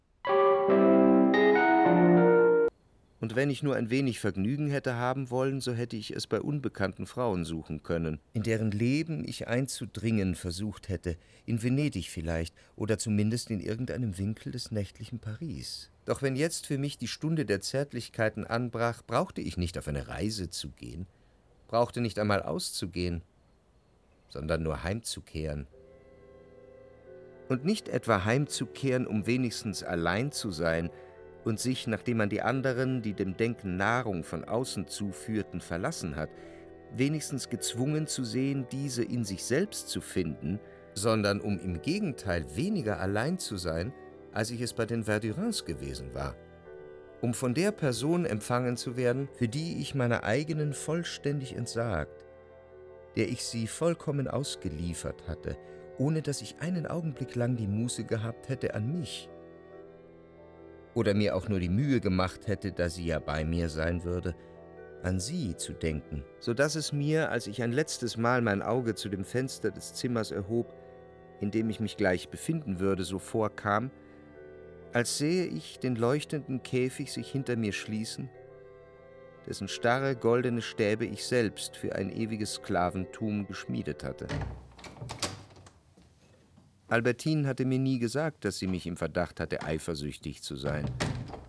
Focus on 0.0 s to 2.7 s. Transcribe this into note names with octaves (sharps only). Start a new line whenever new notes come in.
G4 C#5 B5
G3 C4 E4
G#4 A#6
E4 F#5 A#5
F3 D4 F4
A#4